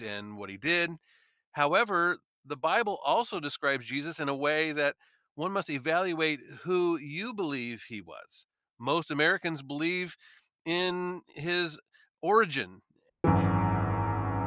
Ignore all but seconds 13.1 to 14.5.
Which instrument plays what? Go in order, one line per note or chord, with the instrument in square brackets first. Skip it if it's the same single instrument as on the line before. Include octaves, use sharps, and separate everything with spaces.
[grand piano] G#1 F#2 E3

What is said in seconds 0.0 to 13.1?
and what he did. However, the Bible also describes Jesus in a way that one must evaluate who you believe he was. Most Americans believe in his origin